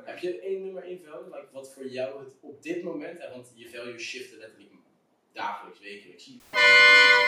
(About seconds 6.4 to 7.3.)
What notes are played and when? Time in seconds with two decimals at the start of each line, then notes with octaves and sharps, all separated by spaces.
6.56 B4 D5 C6